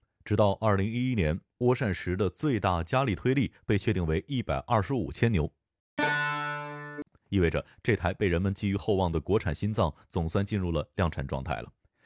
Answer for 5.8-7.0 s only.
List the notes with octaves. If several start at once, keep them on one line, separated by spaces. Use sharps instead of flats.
D4 A4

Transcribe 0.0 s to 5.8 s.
直到二零一一年，涡扇十的最大加力推力被确定为一百二十五千牛，